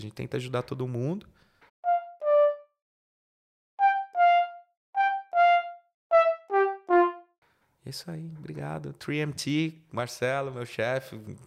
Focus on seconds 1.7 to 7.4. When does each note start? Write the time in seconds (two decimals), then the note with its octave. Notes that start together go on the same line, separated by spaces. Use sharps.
1.85 F5
2.24 D5
3.80 G5
4.18 F5
4.96 G5
5.35 F5
6.12 E5
6.52 G4
6.90 F4